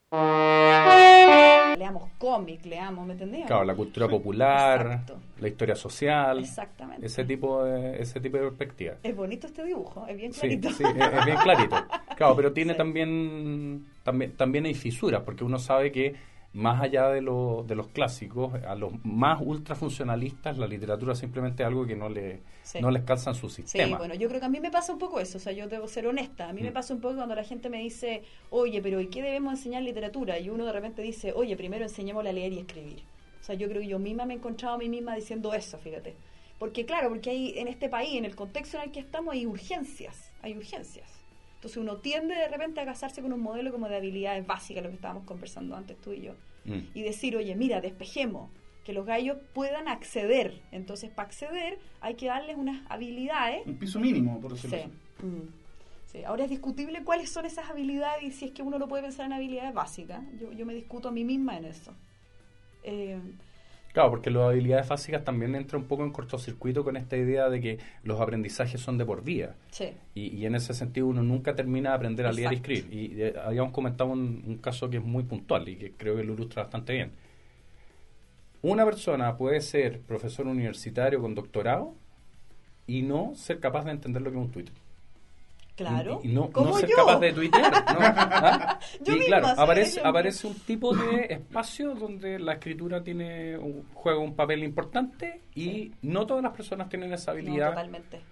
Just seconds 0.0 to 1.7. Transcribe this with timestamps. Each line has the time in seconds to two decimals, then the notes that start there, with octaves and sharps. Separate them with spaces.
0.14 D#3
0.85 F#4
1.28 D4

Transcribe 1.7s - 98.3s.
leamos cómic, leamos, ¿me entendés? Claro, la cultura popular, Exacto. la historia social, Exactamente. ese tipo de, ese tipo de perspectiva. Es bonito este dibujo, es bien Sí, clarito. sí, es, es bien clarito. Claro, pero tiene Sí. también, también también hay fisuras, porque uno sabe que más allá de, lo- de los clásicos, a los más ultrafuncionalistas, la literatura es simplemente algo que no, le, Sí. no les calza en su Sí, sistema. bueno, yo creo que a mí me pasa un poco eso, o sea, yo debo ser honesta. A mí me Mm. pasa un poco cuando la gente me dice, oye, pero ¿y qué debemos enseñar literatura? Y uno de repente dice, oye, primero enseñémosle a leer y escribir. O sea, yo creo que yo misma me he encontrado a mí misma diciendo eso, fíjate. Porque claro, porque hay en este país, en el contexto en el que estamos, hay urgencias, hay urgencias. Entonces uno tiende de repente a casarse con un modelo como de habilidades básicas, lo que estábamos conversando antes tú y yo Mm. y decir, oye, mira, despejemos, que los gallos puedan acceder. Entonces, para acceder hay que darles unas habilidades. Un piso mínimo, por Sí. decirlo así. Mm. Sí. Ahora es discutible cuáles son esas habilidades y si es que uno lo puede pensar en habilidades básicas. Yo, yo me discuto a mí misma en eso. Eh, Claro, porque las habilidades básicas también entra un poco en cortocircuito con esta idea de que los aprendizajes son de por vida. sí. Y, y en ese sentido uno nunca termina de aprender a leer y escribir. Y eh, habíamos comentado un, un caso que es muy puntual y que creo que lo ilustra bastante bien. Una persona puede ser profesor universitario con doctorado y no ser capaz de entender lo que es un Twitter. Claro. Y, no, Como no ser yo. capaz de tuitear. ¿no? ¿Ah? Yo y claro, aparece, aparece un tipo de espacio donde la escritura tiene un, juega un papel importante y no todas las personas tienen esa No, habilidad totalmente.